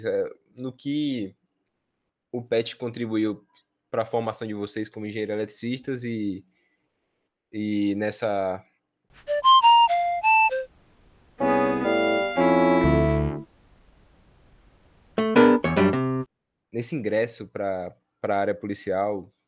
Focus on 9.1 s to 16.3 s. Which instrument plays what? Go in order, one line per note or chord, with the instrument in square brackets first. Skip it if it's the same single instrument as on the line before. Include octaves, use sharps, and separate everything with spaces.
[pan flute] D5
C6
A#5
F5
A5
C5
[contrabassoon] C2 [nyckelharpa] B3 G#4 [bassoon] C#4
[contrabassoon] A2 [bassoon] G3 [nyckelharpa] F5
[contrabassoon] F2 [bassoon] C#4 [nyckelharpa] E4
[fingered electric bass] D2 [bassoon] A3
[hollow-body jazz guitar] A3
B3 D4 G#4 A#4
E2 C#5
F#2 G3 D4
C3